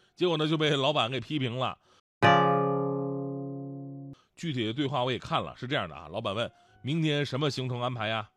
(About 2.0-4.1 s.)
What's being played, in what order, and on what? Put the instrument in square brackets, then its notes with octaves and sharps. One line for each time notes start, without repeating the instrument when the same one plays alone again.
[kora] C#3 F3 D5